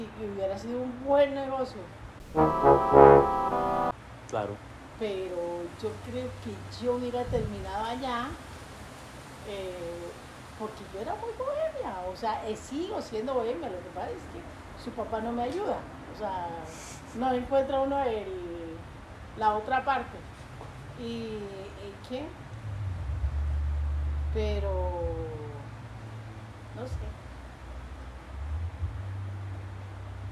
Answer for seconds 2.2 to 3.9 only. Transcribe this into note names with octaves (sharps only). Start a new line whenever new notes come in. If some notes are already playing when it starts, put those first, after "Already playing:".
D#2 D#3 F#3 A3 C4 E4 G4
C#2 C#3
C#2 C#3
C3 E3 G3 B3